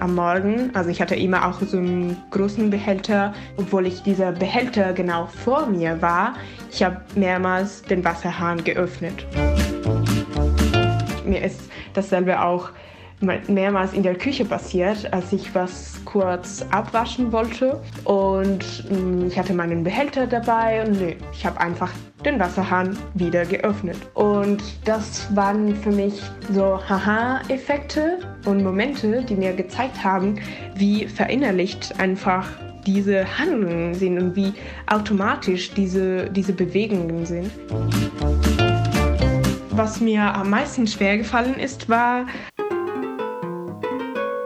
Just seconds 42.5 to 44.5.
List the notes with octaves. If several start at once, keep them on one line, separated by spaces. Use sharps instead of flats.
G#4
G#2 F4 G4
F#4 G#4
C4
G4 A4
A3 A4 B4
F3
G#2
A4 B4
C4
A#4 C5
A3 B4 C#5